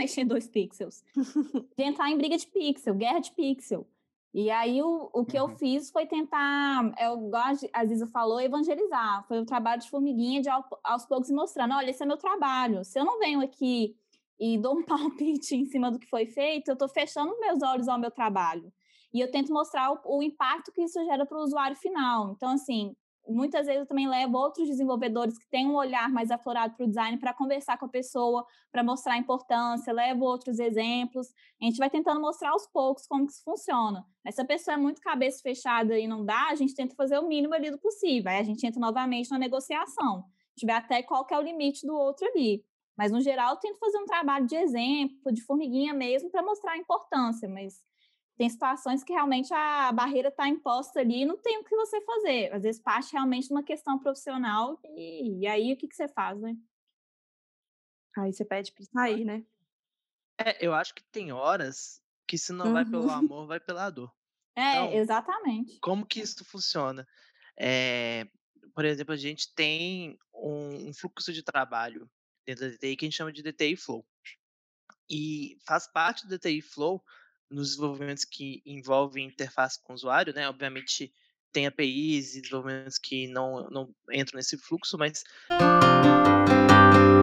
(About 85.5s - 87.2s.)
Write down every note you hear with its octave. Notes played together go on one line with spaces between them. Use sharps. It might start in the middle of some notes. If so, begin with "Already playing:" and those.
Already playing: F4
F3 D4
C3 F4
F3 D4
G2
G3 C4
G2 G4
G3 C4